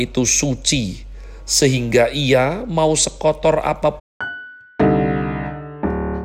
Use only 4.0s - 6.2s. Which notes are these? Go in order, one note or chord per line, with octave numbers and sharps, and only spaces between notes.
F#6
C2 D3 D#4
D1